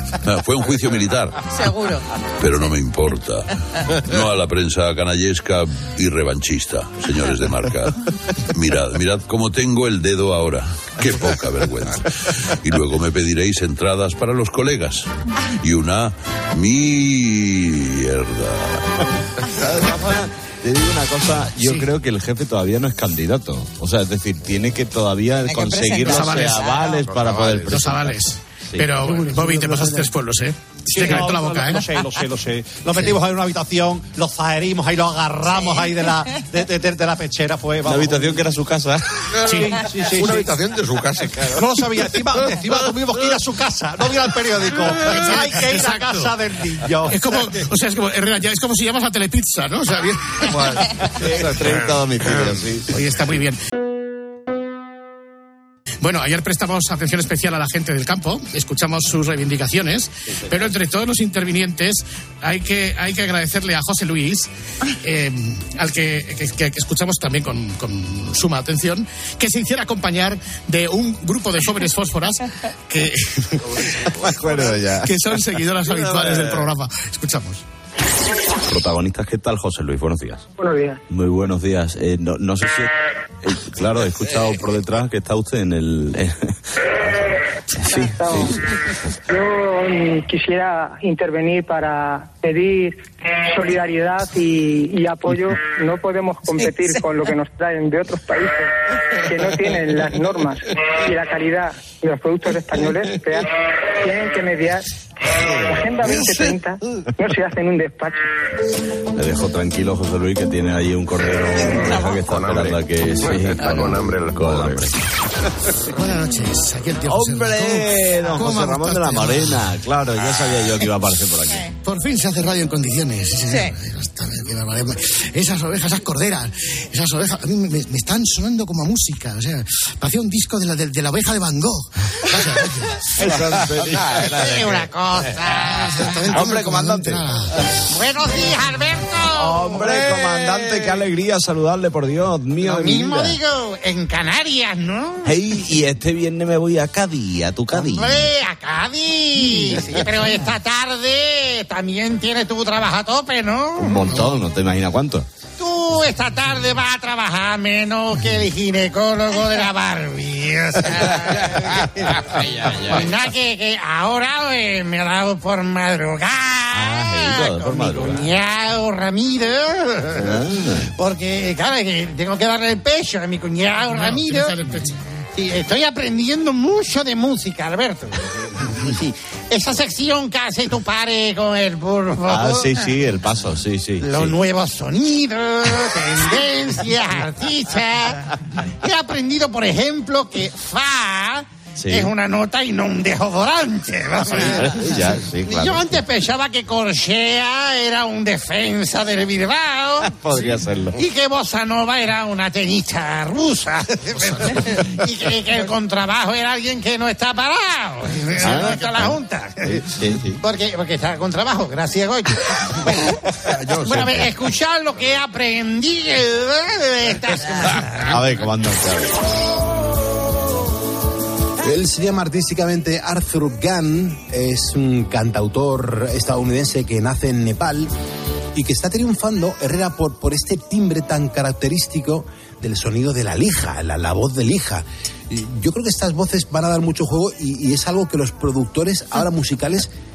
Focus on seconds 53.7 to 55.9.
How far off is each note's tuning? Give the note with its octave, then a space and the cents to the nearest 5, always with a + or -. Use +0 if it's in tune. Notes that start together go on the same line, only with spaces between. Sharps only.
B3 -20
B3 +45